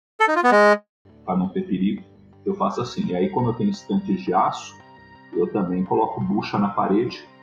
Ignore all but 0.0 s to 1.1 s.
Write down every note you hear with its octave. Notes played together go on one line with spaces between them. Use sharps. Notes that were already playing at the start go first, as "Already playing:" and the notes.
A4
D#4
F4
B3
G#3